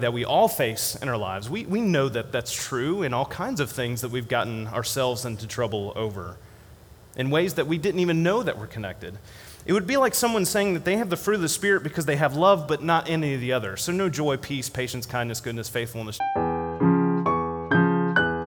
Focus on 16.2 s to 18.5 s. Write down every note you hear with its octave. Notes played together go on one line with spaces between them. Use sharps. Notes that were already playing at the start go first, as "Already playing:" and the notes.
Already playing: G5
E2
C#3 F3
E2 C#6
C#3 F3 G6
E2 F#6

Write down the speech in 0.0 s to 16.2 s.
that we all face in our lives. We, we know that that's true in all kinds of things that we've gotten ourselves into trouble over, in ways that we didn't even know that were connected. It would be like someone saying that they have the fruit of the Spirit because they have love, but not any of the others. So, no joy, peace, patience, kindness, goodness, faithfulness,